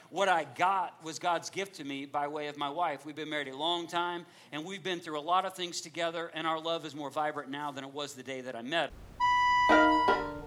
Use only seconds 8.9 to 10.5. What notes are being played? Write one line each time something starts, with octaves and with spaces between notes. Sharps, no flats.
B5
D#4 A#4 F5
D3 A#4